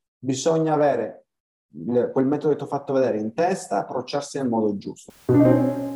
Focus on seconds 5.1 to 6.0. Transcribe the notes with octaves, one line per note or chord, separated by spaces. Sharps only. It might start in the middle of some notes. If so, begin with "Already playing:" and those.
B2
D4
D#4
C4
C#4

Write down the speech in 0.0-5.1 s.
Bisogna avere quel metodo che ti ho fatto vedere in testa, approcciarsi nel modo giusto.